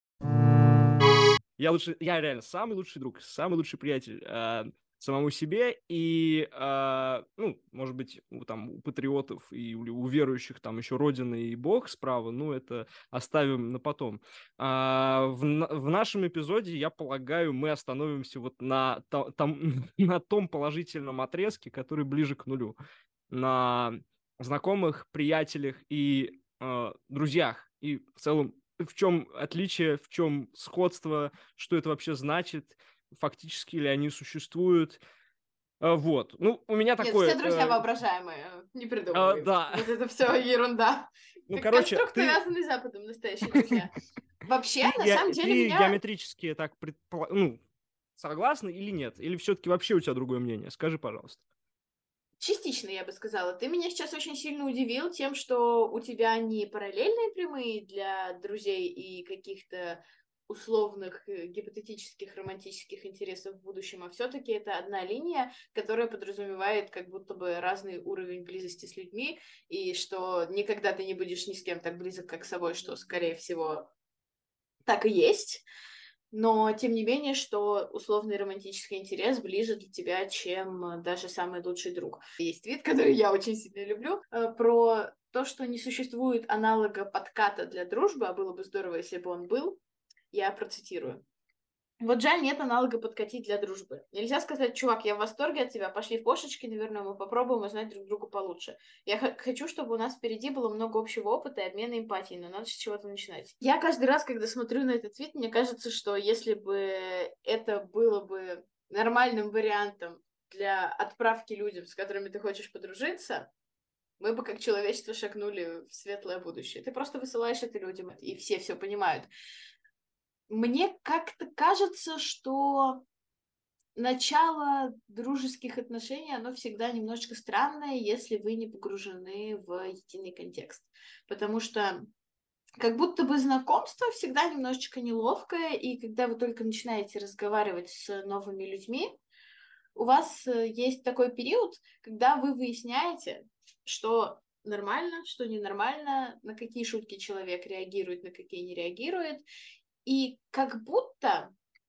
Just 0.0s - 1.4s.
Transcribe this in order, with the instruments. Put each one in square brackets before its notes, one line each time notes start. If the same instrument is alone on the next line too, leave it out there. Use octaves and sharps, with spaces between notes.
[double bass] A#2 D3
[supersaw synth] G#4 B5 C#6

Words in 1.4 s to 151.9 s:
я лучше, я реально самый лучший друг, самый лучший приятель. Самому себе, и, э, ну, может быть, там, у патриотов и у верующих там еще Родина и Бог справа, ну, это оставим на потом. А, в, в нашем эпизоде, я полагаю, мы остановимся вот на, там, на том положительном отрезке, который ближе к нулю, на знакомых, приятелях и э, друзьях, и в целом в чем отличие, в чем сходство, что это вообще значит, фактически ли они существуют. А, вот. Ну, у меня такое... Нет, все друзья э... воображаемые, не придумывай. А, да. Вот это все ерунда. Ну, как короче, конструкты, ты... связанные Западом, настоящие друзья. Вообще, на самом деле, Ты геометрически так ну, согласна или нет? Или все-таки вообще у тебя другое мнение? Скажи, пожалуйста. Частично, я бы сказала. Ты меня сейчас очень сильно удивил тем, что у тебя не параллельные прямые для друзей и каких-то условных э, гипотетических романтических интересов в будущем, а все-таки это одна линия, которая подразумевает как будто бы разный уровень близости с людьми, и что никогда ты не будешь ни с кем так близок, как с собой, что, скорее всего, так и есть. Но, тем не менее, что условный романтический интерес ближе для тебя, чем даже самый лучший друг. Есть вид, который я очень сильно люблю, э, про то, что не существует аналога подката для дружбы, а было бы здорово, если бы он был, я процитирую. Вот жаль, нет аналога подкатить для дружбы. Нельзя сказать, чувак, я в восторге от тебя, пошли в кошечки, наверное, мы попробуем узнать друг друга получше. Я хочу, чтобы у нас впереди было много общего опыта и обмена эмпатией, но надо с чего-то начинать. Я каждый раз, когда смотрю на этот твит, мне кажется, что если бы это было бы нормальным вариантом для отправки людям, с которыми ты хочешь подружиться, мы бы как человечество шагнули в светлое будущее. Ты просто высылаешь это людям, и все все понимают. Мне как-то кажется, что начало дружеских отношений, оно всегда немножечко странное, если вы не погружены в единый контекст. Потому что как будто бы знакомство всегда немножечко неловкое, и когда вы только начинаете разговаривать с новыми людьми, у вас э, есть такой период, когда вы выясняете, что нормально, что ненормально, на какие шутки человек реагирует, на какие не реагирует, и как будто